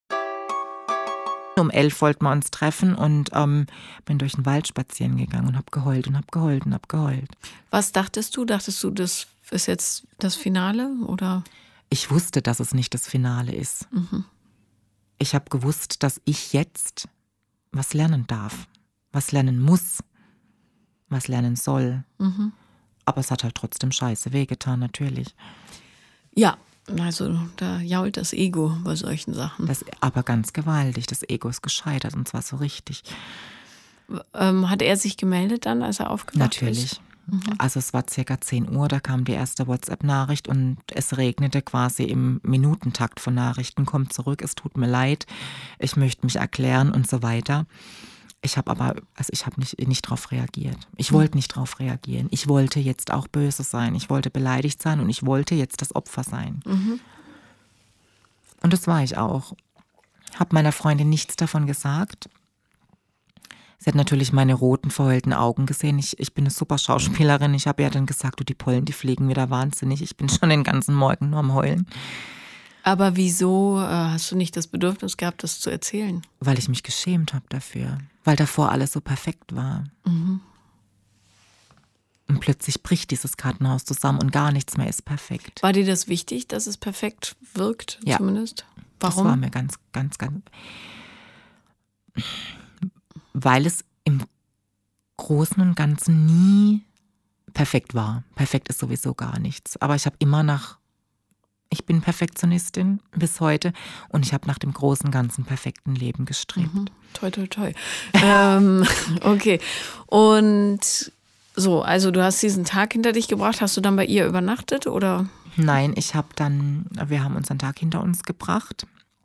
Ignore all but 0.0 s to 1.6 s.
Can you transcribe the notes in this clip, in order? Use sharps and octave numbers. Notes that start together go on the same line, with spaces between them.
E4 G4 C#5 D6
C#6
E4 G4 C#5 D6
C#6
C#6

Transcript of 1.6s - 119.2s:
Um elf wollten wir uns treffen und ähm, bin durch den Wald spazieren gegangen und habe geheult und habe geheult und habe geheult. Was dachtest du? Dachtest du, das ist jetzt das Finale oder? Ich wusste, dass es nicht das Finale ist. Mhm. Ich habe gewusst, dass ich jetzt was lernen darf, was lernen muss, was lernen soll. Mhm. Aber es hat halt trotzdem scheiße wehgetan, natürlich. Ja, also da jault das Ego bei solchen Sachen. Das, aber ganz gewaltig. Das Ego ist gescheitert und zwar so richtig. Ähm, hat er sich gemeldet dann, als er aufgewacht Natürlich. ist? Natürlich. Mhm. Also es war circa 10 Uhr, da kam die erste WhatsApp-Nachricht und es regnete quasi im Minutentakt von Nachrichten. Kommt zurück, es tut mir leid, ich möchte mich erklären und so weiter. Ich habe aber, also ich habe nicht, nicht darauf reagiert. Ich mhm. wollte nicht darauf reagieren. Ich wollte jetzt auch böse sein. Ich wollte beleidigt sein und ich wollte jetzt das Opfer sein. Mhm. Und das war ich auch. Habe meiner Freundin nichts davon gesagt. Sie hat natürlich meine roten, verheulten Augen gesehen. Ich, ich bin eine super Schauspielerin. Ich habe ja dann gesagt, du, die Pollen, die fliegen wieder wahnsinnig. Ich bin schon den ganzen Morgen nur am Heulen. Aber wieso äh, hast du nicht das Bedürfnis gehabt, das zu erzählen? Weil ich mich geschämt habe dafür. Weil davor alles so perfekt war. Mhm. Und plötzlich bricht dieses Kartenhaus zusammen und gar nichts mehr ist perfekt. War dir das wichtig, dass es perfekt wirkt, ja. zumindest? Warum? Das war mir ganz, ganz, ganz. Weil es im Großen und Ganzen nie perfekt war. Perfekt ist sowieso gar nichts. Aber ich habe immer nach ich bin Perfektionistin bis heute und ich habe nach dem großen, ganzen, perfekten Leben gestrebt. Mhm. Toi, toi, toi. ähm, okay. Und so, also du hast diesen Tag hinter dich gebracht. Hast du dann bei ihr übernachtet oder? Nein, ich habe dann, wir haben unseren Tag hinter uns gebracht.